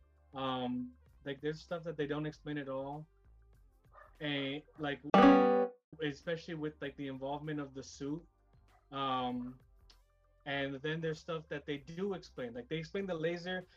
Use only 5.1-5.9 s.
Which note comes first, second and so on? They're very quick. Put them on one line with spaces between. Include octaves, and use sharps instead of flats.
G3 B3 C#4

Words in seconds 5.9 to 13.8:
especially with like the involvement of the suit. Um, and then there's stuff that they do explain. Like they explain the laser,